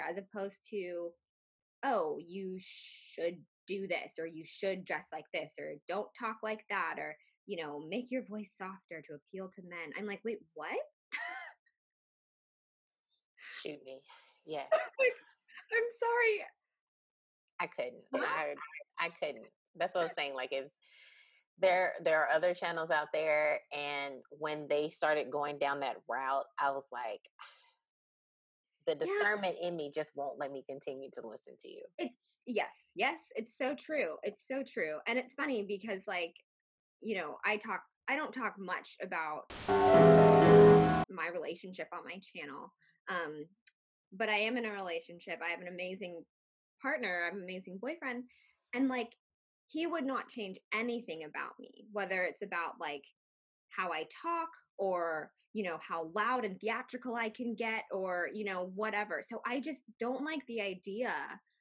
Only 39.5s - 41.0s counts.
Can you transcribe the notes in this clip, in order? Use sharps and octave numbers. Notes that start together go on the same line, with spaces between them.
G2 F#5
F#5
E5
E3 G#3 C4 F5
E5
G2 D#5
F#5
E3 G#3 C4
D#2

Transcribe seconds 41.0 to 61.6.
my relationship on my channel. Um, but I am in a relationship. I have an amazing partner, I have an amazing boyfriend. And like he would not change anything about me, whether it's about like how I talk or, you know, how loud and theatrical I can get or, you know, whatever. So I just don't like the idea